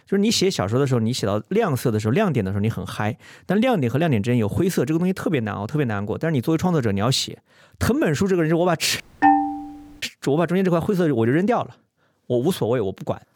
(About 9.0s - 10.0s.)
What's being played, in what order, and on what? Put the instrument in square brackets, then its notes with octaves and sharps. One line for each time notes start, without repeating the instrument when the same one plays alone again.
[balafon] D4 G5 A5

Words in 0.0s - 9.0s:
就是你写小说的时候，你写到亮色的时候、亮点的时候，你很嗨，但亮点和亮点之间有灰色，这个东西特别难熬，特别难过。但是你作为创作者，你要写藤本树这个人，我把